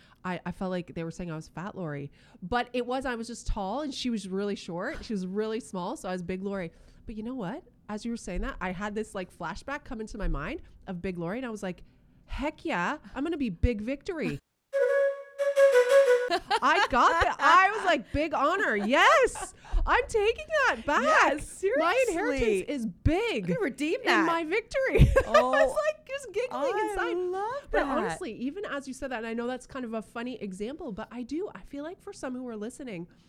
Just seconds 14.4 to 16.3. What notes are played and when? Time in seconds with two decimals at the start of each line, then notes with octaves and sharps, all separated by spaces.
14.73 C#5
14.80 B4
14.87 C#5
15.39 C#5
15.56 C#5
15.72 B4
15.90 C#5
16.06 B4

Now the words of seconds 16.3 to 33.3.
I got that. I was like, big honor. Yes. I'm taking that back. Yes, My inheritance is big. You redeem in that. my victory. I Oh, was like just giggling I inside. love But honestly, even as you said that, and I know that's kind of a funny example, but I do. I feel like for some who are listening,